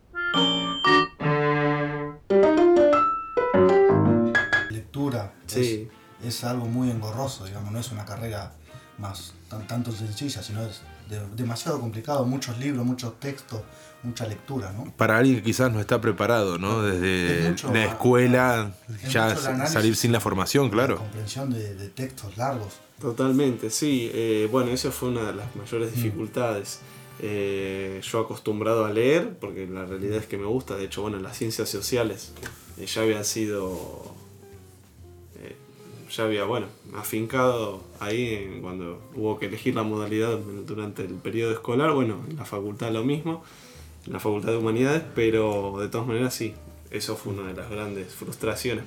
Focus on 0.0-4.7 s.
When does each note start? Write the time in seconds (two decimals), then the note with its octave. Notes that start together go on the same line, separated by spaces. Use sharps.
0.15 F4
0.34 A#1 C#4 A#4 D6 G7
0.84 E1 D3 F#4 A#5 D6 A#6
1.21 D3
2.30 G3
2.43 D#4
2.57 F4
2.76 D4
2.93 E6
3.37 B4
3.54 F#2
3.69 G4
3.89 G#1
4.05 A#2
4.35 G#6
4.53 G#6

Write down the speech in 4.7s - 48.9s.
lectura. Mm. Sí. Es, es algo muy engorroso, digamos, no es una carrera más tan, tanto sencilla, sino es de- demasiado complicado, muchos libros, muchos textos, mucha lectura, ¿no? Para alguien que quizás no está preparado, ¿no? Desde mucho, la escuela, es ya salir sin la formación, La claro. comprensión de, de textos largos. Totalmente, sí. Eh, bueno, eso fue una de las mayores dificultades. Eh, yo acostumbrado a leer, porque la realidad es que me gusta, de hecho, bueno, las ciencias sociales eh, ya había sido, ya había, bueno, afincado ahí en- cuando hubo que elegir la modalidad durante el periodo escolar, bueno, en la facultad lo mismo, en la facultad de humanidades, pero de todas maneras sí, eso fue una de las grandes frustraciones,